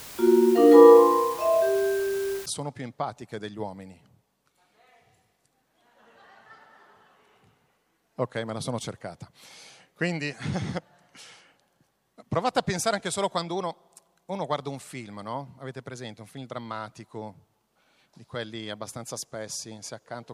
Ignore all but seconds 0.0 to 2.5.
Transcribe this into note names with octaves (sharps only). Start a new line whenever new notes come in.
A#3 F4 F#4
D4 D#4 A#4 F5
F4 A#4 B4 G#5 B5 D6
C6
D#5 E5
G4